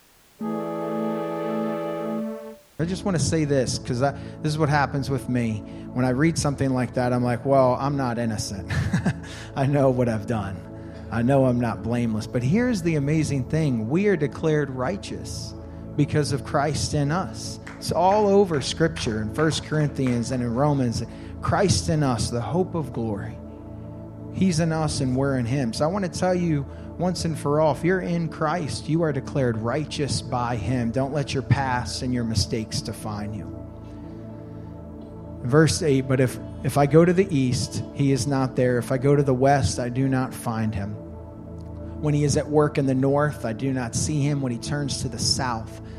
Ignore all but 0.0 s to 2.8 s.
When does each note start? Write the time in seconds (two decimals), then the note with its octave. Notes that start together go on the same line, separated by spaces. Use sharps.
0.41 E3 A3 G#4 A4 D5